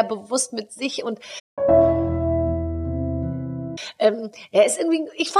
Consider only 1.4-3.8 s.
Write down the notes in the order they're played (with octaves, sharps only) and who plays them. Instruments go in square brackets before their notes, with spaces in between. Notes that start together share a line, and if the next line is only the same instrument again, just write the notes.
[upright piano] C#5
[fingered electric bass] E1 [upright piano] E4 E5
[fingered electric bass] E2
E2
C3
E3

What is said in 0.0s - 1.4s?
bewusst mit sich und